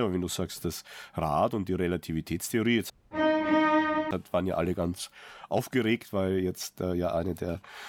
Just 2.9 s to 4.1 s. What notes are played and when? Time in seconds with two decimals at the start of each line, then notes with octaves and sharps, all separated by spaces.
3.14 D#4
3.44 D#4